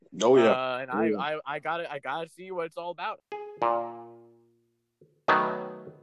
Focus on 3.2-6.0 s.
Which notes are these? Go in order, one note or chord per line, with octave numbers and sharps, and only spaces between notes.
G#4
A#2
D#3 F#3 A3 B3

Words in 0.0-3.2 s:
Oh yeah. uh, and Oh, yeah. I, I I gotta I gotta see what it's all about.